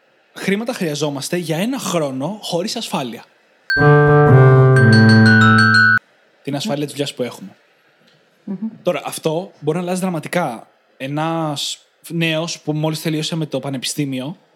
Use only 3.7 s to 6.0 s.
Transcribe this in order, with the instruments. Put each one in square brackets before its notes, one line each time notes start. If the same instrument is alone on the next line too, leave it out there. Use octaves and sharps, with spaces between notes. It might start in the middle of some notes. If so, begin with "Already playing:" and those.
Already playing: [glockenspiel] G6
[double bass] D3
C3
[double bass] A2 [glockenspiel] G6
[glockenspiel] G6
G6
F#6
E6
G6
F#6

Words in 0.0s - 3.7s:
χρήματα χρειαζόμαστε για ένα χρόνο χωρίς ασφάλεια.